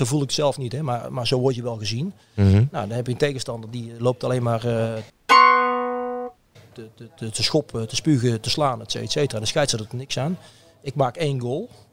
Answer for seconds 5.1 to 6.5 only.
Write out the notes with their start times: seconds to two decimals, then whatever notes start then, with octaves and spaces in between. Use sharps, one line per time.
5.29 B3 A#5 C6 C#6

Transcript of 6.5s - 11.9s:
te, te, te, te schoppen, te spugen, te slaan, et cetera. De scheidsrechter er niks aan. Ik maak één goal.